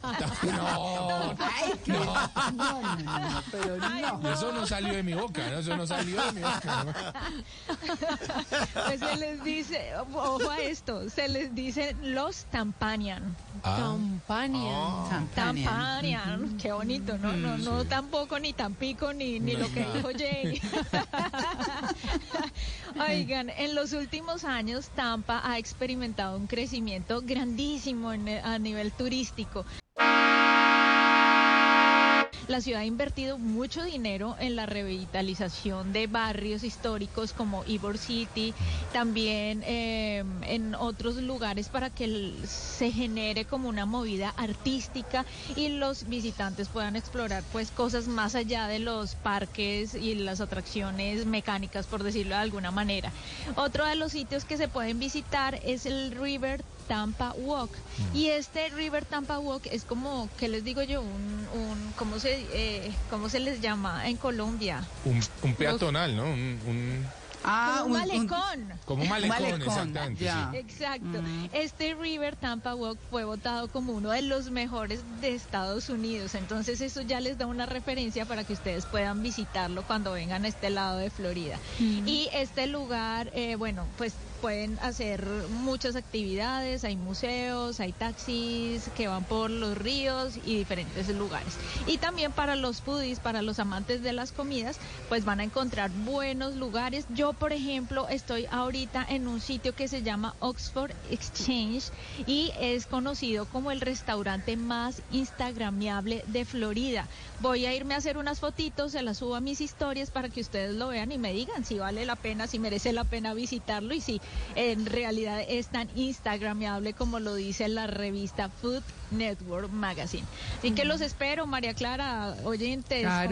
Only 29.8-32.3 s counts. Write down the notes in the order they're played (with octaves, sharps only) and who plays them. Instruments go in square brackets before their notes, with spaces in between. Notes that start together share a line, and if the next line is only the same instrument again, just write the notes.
[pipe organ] A#3 C#4 D#4